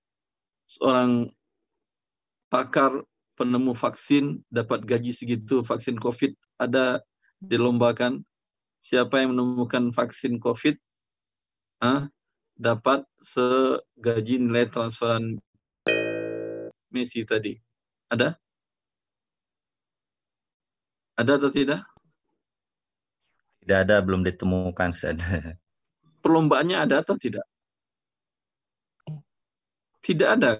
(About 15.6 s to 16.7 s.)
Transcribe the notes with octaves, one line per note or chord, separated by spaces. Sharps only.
A1 D#5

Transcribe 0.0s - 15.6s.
seorang pakar penemu vaksin dapat gaji segitu vaksin covid? Ada dilombakan? Siapa yang menemukan vaksin covid? Ah, dapat segaji nilai transferan